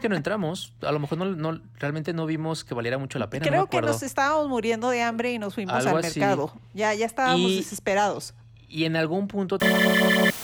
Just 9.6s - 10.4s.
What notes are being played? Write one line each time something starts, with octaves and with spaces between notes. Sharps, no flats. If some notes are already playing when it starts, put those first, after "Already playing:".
F#3 A3 D5 B5 C6 A6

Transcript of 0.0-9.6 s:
qué no entramos. A lo mejor no, no- realmente no vimos que valiera mucho la pena. Creo que nos estábamos muriendo de hambre y nos fuimos Algo al así. mercado. Ya, ya estábamos Y- desesperados. Y en algún punto